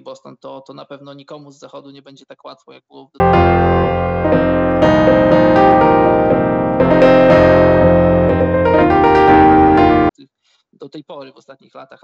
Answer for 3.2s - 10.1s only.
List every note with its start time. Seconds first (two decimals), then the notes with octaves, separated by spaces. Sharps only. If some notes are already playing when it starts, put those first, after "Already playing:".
Already playing: F1 F2 F3 G4 C5
3.33 F1 F2 F3 F4
3.83 F1 F2 F3
4.24 D#4
4.32 F1 F2 F3 C4
4.82 C2 A#2 F3 D#4
5.07 C4
5.31 C2 A#2 F3 D#4
5.56 G4
5.72 G4
5.81 C2 A#2 F3 A#4
6.05 D#4
6.30 C2 A#2 F3 C4
6.80 F1 F2 C3 F3 C4
6.90 D#4
7.02 C4
7.29 F1 F2 C3 F3 D#4
7.79 F1 F2 C3 F3
8.28 F1 F2 C3 F3 C4
8.41 C4
8.54 C5
8.65 A#4
8.74 D#4
8.78 F1 D#2 D#3 F4
8.90 G4
9.04 A#4
9.15 G4
9.27 F1 D#2 D#3 G4
9.77 F1 D#2 D#3 F4
9.89 G4